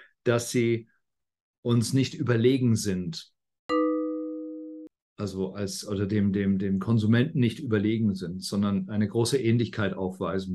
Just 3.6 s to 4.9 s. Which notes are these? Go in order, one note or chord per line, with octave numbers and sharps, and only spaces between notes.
D#4 B4 D6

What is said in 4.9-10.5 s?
also als oder dem dem dem Konsumenten nicht überlegen sind, sondern eine große Ähnlichkeit aufweisen